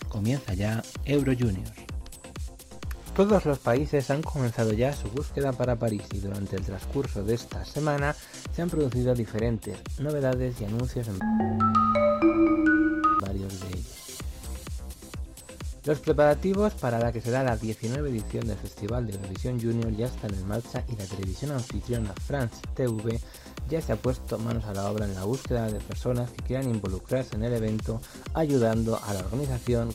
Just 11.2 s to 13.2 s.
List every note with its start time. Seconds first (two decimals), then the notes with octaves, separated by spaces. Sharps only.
11.21 A3
11.40 G2
11.60 E6
11.75 D#6
11.95 D5
12.22 E4
12.47 D#4
12.66 F#6
13.04 D#6